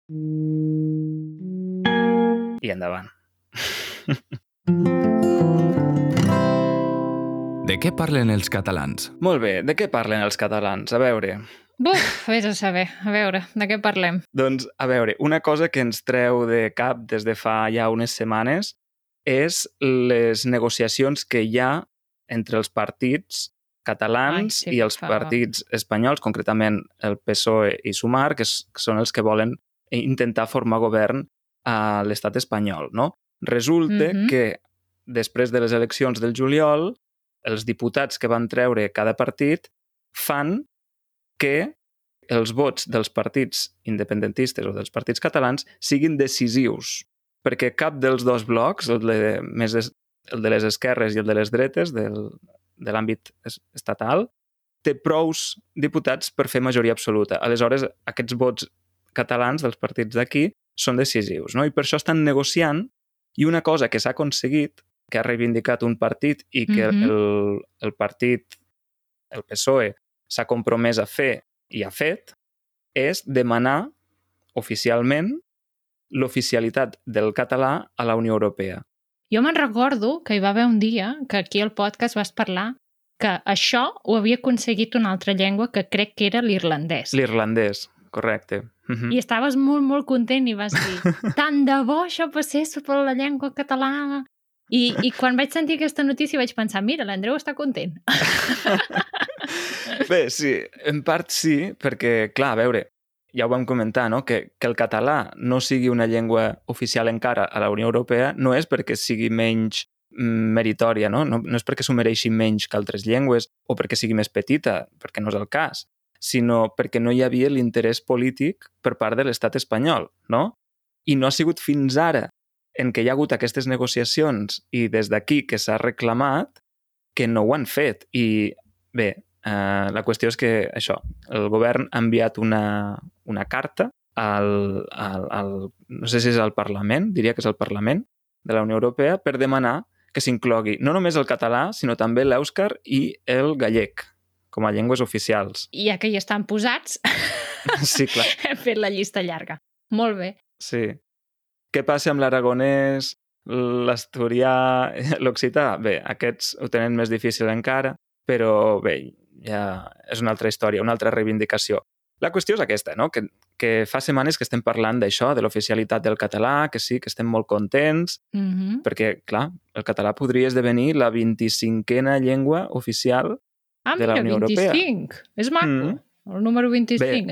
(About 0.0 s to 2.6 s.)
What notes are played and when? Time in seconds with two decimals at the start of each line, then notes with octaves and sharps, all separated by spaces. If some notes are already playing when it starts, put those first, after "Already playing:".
0.10 D#3
1.40 F#3
1.86 A#3 G#5